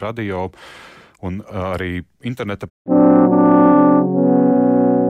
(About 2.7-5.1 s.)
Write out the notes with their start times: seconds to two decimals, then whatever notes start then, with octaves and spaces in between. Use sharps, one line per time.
2.88 A#2 F#3 C4 D4
3.29 C4 D4
3.71 C#3 F#3
4.12 B3 C#4
4.53 B2 F#3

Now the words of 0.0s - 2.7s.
radio Un arī interneta